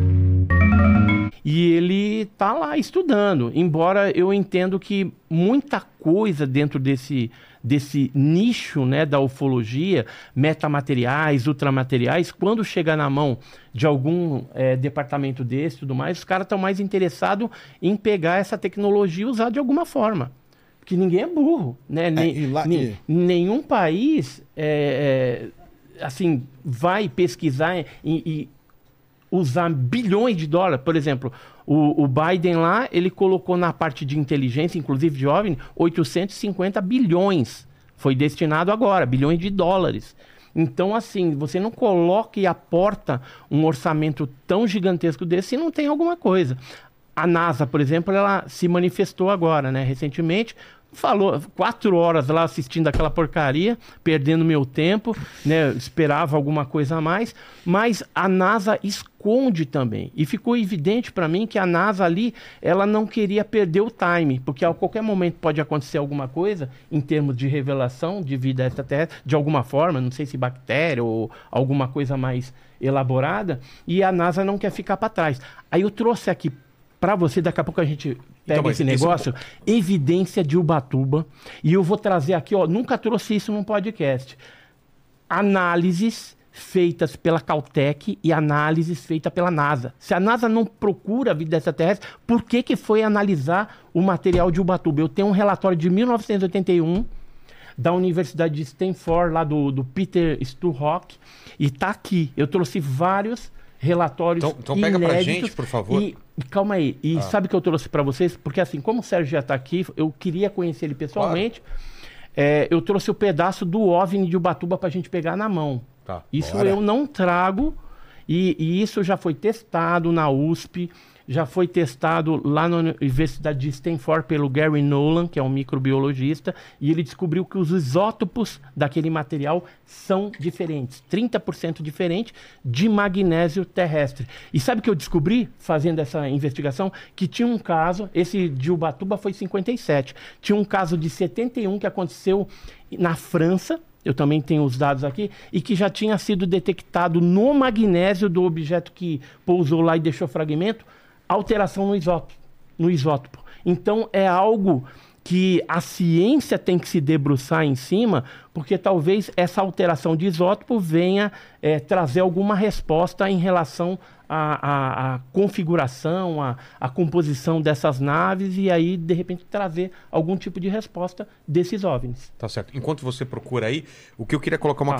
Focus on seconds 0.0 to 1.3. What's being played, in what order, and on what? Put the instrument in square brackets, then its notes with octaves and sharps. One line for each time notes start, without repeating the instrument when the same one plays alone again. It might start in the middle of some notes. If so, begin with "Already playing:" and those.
Already playing: [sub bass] F#2 [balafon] D#3
[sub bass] F2 [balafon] F3
[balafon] G#3
[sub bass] F2 [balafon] A#3
[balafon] F#3
G#3
[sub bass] G#2 [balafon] A#3
[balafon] D#4